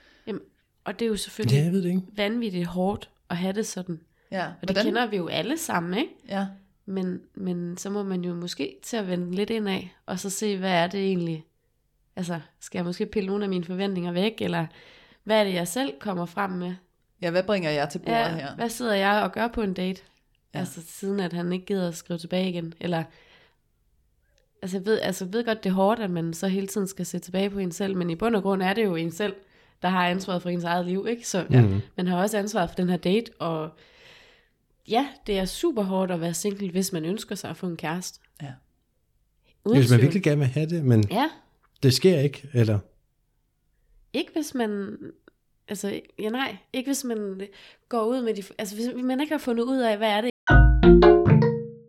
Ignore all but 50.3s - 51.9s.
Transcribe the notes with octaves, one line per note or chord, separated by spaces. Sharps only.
A1 C3 D#4 F5 A#5 F#6
G1 F3 A#3 F4
F4 F#4 G#4 D5 F5 C6
G#2 C3 D#3 A3
A#4